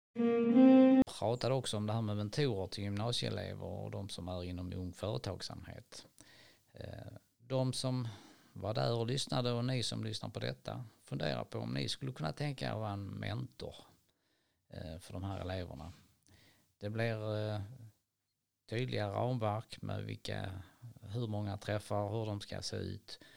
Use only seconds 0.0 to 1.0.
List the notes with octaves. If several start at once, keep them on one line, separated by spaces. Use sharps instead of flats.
A#3
C4